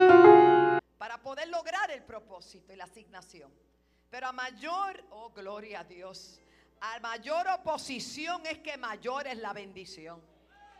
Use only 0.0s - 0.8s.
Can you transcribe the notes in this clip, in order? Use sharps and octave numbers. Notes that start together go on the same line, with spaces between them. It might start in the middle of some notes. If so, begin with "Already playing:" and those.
Already playing: F#4
F4
G#4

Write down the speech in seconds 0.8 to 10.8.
para poder lograr el propósito y la asignación. Pero a mayor, oh gloria a Dios, a mayor oposición es que mayor es la bendición.